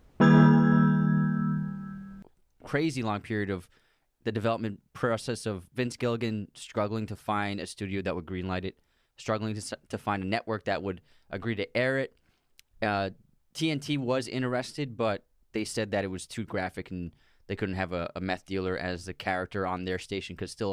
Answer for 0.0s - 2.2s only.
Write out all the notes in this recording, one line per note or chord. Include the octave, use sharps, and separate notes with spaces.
D#3 G3 A#3 E6 G6 G#6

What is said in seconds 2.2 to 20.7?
crazy long period of the development process of Vince Gilligan struggling to find a studio that would greenlight it, struggling to, to find a network that would agree to air it. Uh, TNT was interested, but they said that it was too graphic and they couldn't have a, a meth dealer as a character on their station because still